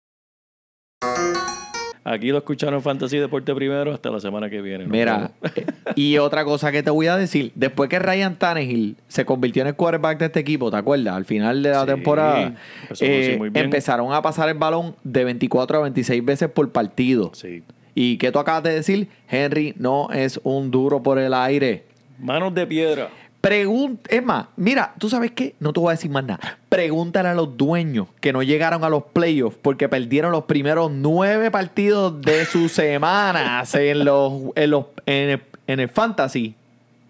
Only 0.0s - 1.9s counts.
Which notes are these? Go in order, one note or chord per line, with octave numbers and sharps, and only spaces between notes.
B2
F3
F#4
G#5
A#4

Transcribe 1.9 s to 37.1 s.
Aquí lo escucharon Fantasy Deporte primero. Hasta la semana que viene. Mira, eh, y otra cosa que te voy a decir, después que Ryan Tannehill se convirtió en el quarterback de este equipo, ¿te acuerdas? Al final de la Sí, temporada, eh, muy bien. empezaron a pasar el balón de 24 a 26 veces por partido. Sí. Y que tú acabas de decir, Henry no es un duro por el aire. Manos de piedra. Pregunta, es más, mira, ¿tú sabes qué? No te voy a decir más nada. Pregúntale a los dueños que no llegaron a los playoffs porque perdieron los primeros nueve partidos de sus semanas en, los, en, los, en, el, en el fantasy.